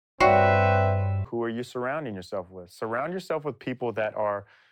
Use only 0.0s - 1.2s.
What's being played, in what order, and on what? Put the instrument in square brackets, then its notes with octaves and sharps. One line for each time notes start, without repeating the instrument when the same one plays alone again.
[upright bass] G2 [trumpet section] C4 B4 E5 [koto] F#4 [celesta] C#5 D5 G5